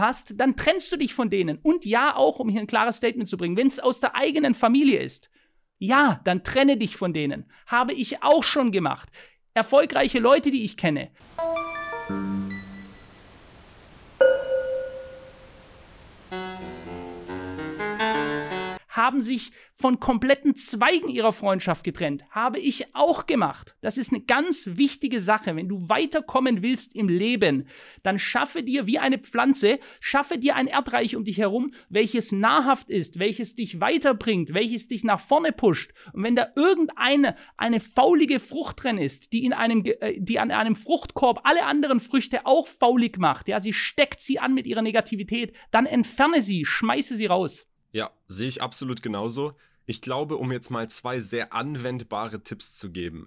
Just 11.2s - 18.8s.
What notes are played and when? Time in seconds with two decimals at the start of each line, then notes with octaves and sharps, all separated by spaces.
11.38 E4
11.56 D6
11.75 A6
11.92 A#4
12.09 G2
12.50 B6
14.21 C5
16.32 F#3
16.61 E2
16.86 F2
17.28 F#2
17.58 D#3
17.79 G#3
17.99 A3
18.15 D3
18.51 F#3